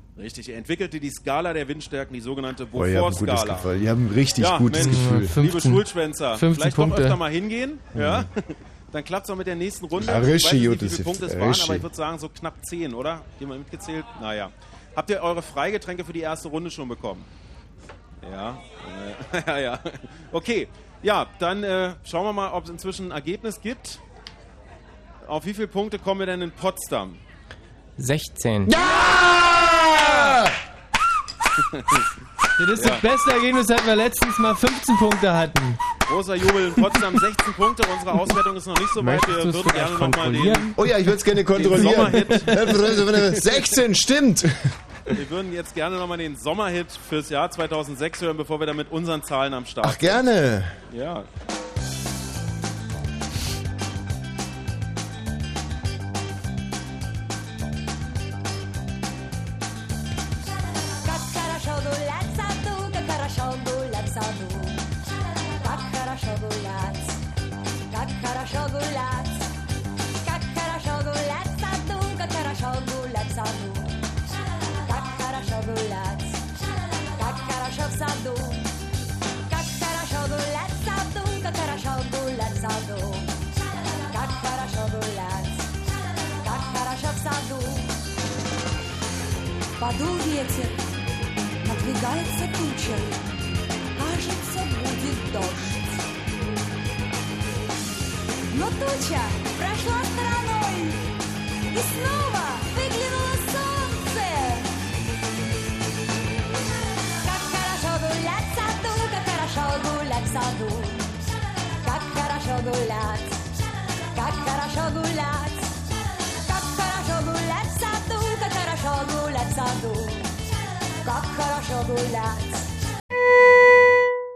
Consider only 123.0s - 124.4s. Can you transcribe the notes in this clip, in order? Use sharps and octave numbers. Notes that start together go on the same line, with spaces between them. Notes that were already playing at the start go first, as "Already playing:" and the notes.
B4